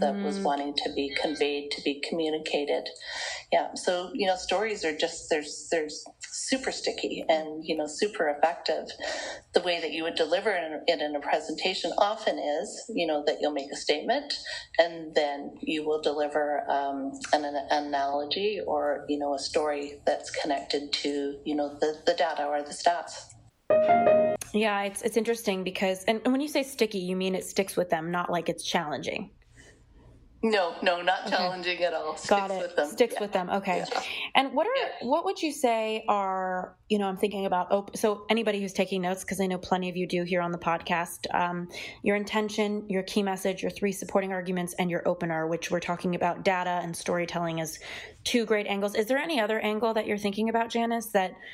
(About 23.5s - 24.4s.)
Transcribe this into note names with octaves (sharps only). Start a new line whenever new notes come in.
D#5
F5
D#5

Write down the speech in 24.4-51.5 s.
yeah, it's it's interesting because and when you say sticky, you mean it sticks with them, not like it's challenging. No, no, not okay. challenging at all. Got it. With them. Sticks yeah. with them. Okay. Yeah. And what are yeah. what would you say are you know I'm thinking about op- so anybody who's taking notes because I know plenty of you do here on the podcast. Um, your intention, your key message, your three supporting arguments, and your opener, which we're talking about data and storytelling as two great angles. Is there any other angle that you're thinking about, Janice, that